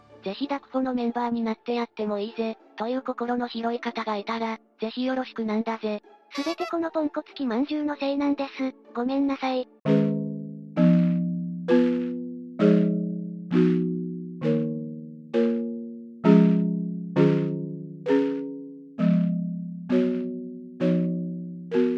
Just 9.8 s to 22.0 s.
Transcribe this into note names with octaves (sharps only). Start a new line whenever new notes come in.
D#3 G#3 C#4 G#4 B4
F3 B3 D#4
B3 F4 B4
F3 G#3 D#4 G#4 C#5
F3 B3 D#4 F#4
D#3 A#3 D#4 A#4 C#5
A#3 F4 A#4 C#5
F3 G#3 C#4 F4 G#4
D#3 F#3 C#4 F4 G#4
C#4 G#4 B4
F3 G#3 B3
F#3 B3 F#4 C#5
F3 B3 D#4 F#4 C#5
B3 F#4 A#4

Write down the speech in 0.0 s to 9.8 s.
ぜひダクフォのメンバーになってやってもいいぜ、という心の広い方がいたら、ぜひよろしくなんだぜ。すべてこのポンコツきまんじゅうのせいなんです。ごめんなさい。